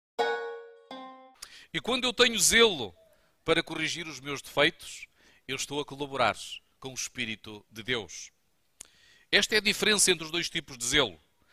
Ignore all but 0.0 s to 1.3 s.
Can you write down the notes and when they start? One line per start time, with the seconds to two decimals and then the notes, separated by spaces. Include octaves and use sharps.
0.19 A#4 C#5 F#5 G#5 A#5
0.91 C4